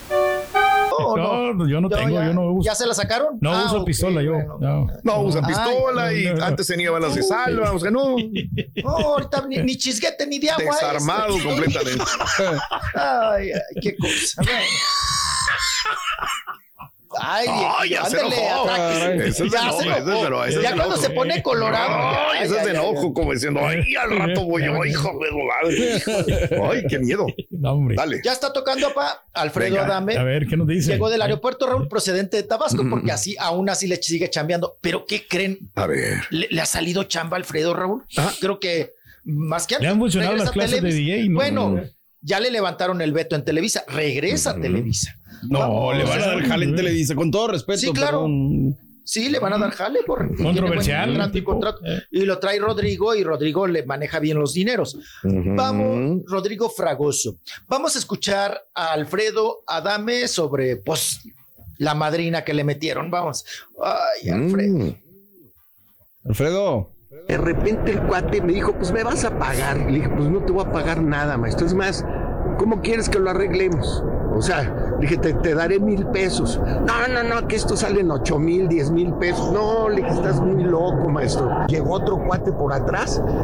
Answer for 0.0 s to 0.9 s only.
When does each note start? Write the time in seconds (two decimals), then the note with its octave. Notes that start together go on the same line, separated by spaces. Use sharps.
0.11 F#4 D5
0.55 G#4 G5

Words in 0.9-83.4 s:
¿O no? No, yo no tengo, ya, yo no uso. ¿Ya se la sacaron? No Ah, uso pistola yo. bueno. No. No, usa Ay, pistola y no, no, no. antes tenía balas de salva, o sea, no, No, ahorita ni, ni chisguete ni de agua. es. desarmado completamente. Ay, ay, qué cosa. Ay, Ay, ya se enojó. atráquese. Ese es de Ya enojo, se enojó. cuando enojo. se pone colorado. Ay, eso es de enojo, como diciendo, ay, al rato voy yo, hijo de madre. Ay, qué miedo. No, hombre. Dale. Ya está tocando papá Alfredo Venga, Adame. A ver, ¿qué nos dice? Llegó del aeropuerto Raúl procedente de Tabasco porque así aún así le sigue chambeando. Pero ¿qué creen? A ver. Le, le ha salido chamba a Alfredo Raúl. Ah. Creo que más que Le han funcionado las clases de DJ, ¿no? Bueno, ya le levantaron el veto en Televisa. Regresa a Televisa. No, Vamos, le van a dar jale en Televisa, con todo respeto. Sí, claro. perdón. Sí, le van a dar jale por Controversial, tiene buen contrato y tipo, contrato. eh. Y lo trae Rodrigo y Rodrigo le maneja bien los dineros. Vamos, Rodrigo Fragoso. Vamos a escuchar a Alfredo Adame sobre pues la madrina que le metieron. Vamos. Ay, Alfredo. Mm. Alfredo. De repente el cuate me dijo, pues me vas a pagar. Le dije, pues no te voy a pagar nada, maestro. Es más, ¿cómo quieres que lo arreglemos? O sea, dije, te, te daré mil pesos. No, no, no, que esto sale en ocho mil, diez mil pesos. No, le dije, estás muy loco, maestro. Llegó otro cuate por atrás